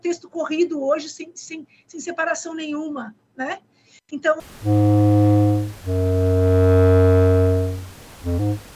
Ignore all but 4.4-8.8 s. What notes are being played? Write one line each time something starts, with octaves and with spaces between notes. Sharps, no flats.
G#2
F#2
F2
G#2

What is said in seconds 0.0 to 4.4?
texto corrido hoje sem, sem, sem separação nenhuma, né? Então,